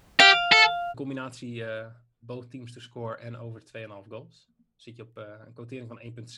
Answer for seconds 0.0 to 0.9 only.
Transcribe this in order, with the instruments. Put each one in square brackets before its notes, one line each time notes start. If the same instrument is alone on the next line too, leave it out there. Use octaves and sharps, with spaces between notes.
[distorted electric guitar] G4 [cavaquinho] F5
[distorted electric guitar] A4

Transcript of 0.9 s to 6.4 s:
combinatie eh both teams to score en over 2,5 goals. Zit je op eh, een quotering van